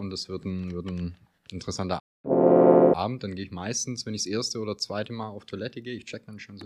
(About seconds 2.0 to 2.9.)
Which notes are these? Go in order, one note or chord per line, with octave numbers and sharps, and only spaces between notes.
D2 C3 F3